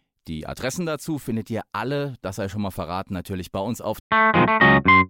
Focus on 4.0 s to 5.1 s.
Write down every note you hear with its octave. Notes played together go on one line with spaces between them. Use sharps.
A3
B1 D#3 F3 G#3
A3
C#2 F#3 C#4 D#5
F#2 C6